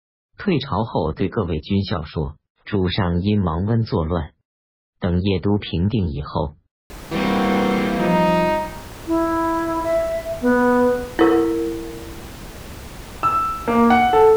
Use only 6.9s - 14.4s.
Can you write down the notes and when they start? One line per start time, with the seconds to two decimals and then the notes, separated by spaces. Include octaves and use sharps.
7.12 E3 G3 A#3 C4 F#4
7.99 F3 D#4
9.07 E4
9.83 E5
10.41 B3
11.19 E4 A#4
13.23 E6
13.68 A#3
13.90 F#5
14.13 A4